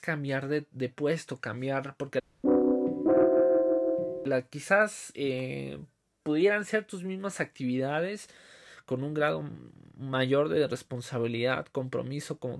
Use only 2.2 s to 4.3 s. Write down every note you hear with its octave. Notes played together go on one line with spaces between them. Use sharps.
C4 D4 F#4 B4
D#4 E4 F#4 C5 E5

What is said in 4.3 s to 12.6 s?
la, quizás eh, pudieran ser tus mismas actividades, con un grado mayor de responsabilidad, compromiso, como